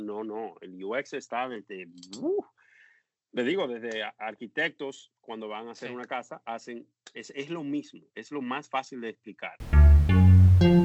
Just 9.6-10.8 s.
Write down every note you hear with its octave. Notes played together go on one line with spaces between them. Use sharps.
D2
F#2
F3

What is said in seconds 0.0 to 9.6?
No, no, el UX está desde, uh, le digo, desde arquitectos cuando van a hacer Sí. una casa, hacen, es, es lo mismo, es lo más fácil de explicar.